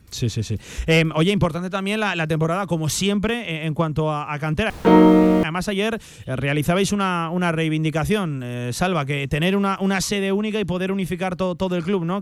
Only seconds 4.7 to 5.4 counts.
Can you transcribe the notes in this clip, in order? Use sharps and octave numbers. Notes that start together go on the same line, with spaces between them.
F#3 A#3 D#4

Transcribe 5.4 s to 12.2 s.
Además, ayer eh, realizabais una, una reivindicación, eh, Salva, que tener una, una, sede única y poder unificar todo, todo el club, ¿no?